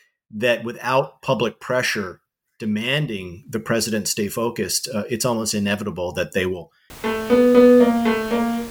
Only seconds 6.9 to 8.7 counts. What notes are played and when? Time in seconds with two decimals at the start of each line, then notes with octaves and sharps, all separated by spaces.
7.04 A3
7.30 B3
7.55 B3
7.80 A#3
8.05 A3
8.31 A#3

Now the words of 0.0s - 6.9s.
that without public pressure demanding the president stay focused, uh, it's almost inevitable that they will